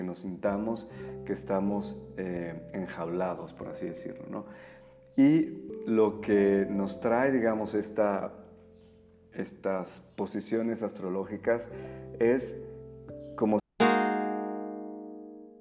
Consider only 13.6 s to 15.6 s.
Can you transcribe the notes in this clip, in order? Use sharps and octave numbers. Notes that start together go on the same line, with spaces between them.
G#3 A#3 D#4 F#4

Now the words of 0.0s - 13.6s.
nos sintamos que estamos eh, enjaulados, por así decirlo, ¿no? Y lo que nos trae, digamos, esta, estas posiciones astrológicas es como